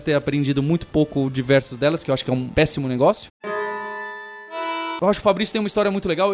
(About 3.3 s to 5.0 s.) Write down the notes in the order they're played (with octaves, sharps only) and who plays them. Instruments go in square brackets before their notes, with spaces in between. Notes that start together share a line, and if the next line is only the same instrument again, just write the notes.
[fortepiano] G#3 D#5 [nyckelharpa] A5 B5
[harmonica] E4 [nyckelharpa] F#4 A#4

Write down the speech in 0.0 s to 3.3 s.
de ter aprendido muito pouco diversos delas, que eu acho que é um péssimo negócio.